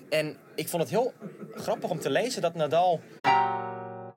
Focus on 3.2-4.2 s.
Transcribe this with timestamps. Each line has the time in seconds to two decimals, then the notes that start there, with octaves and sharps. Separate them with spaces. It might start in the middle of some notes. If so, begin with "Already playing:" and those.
3.24 A#2 F#3 G4 G5 G#5 A#5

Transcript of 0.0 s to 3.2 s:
En ik vond het heel grappig om te lezen dat Nadal